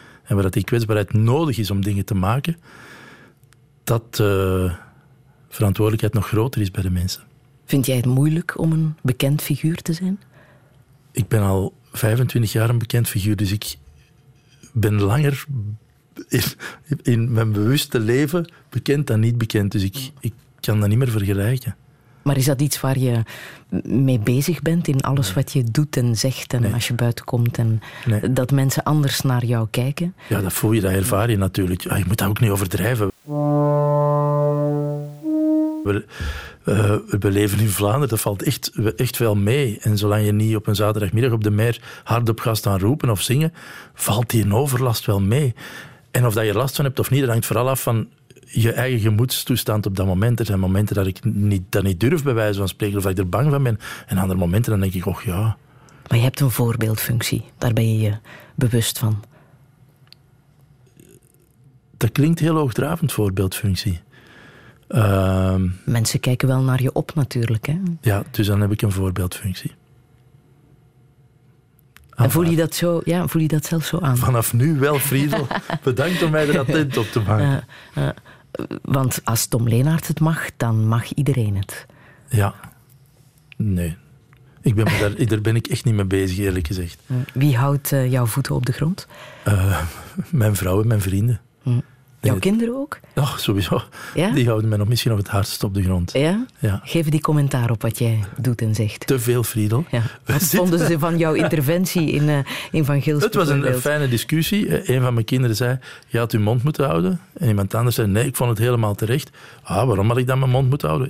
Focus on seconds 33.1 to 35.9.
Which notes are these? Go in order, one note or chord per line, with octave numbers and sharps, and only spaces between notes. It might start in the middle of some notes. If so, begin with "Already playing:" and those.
D3
D#4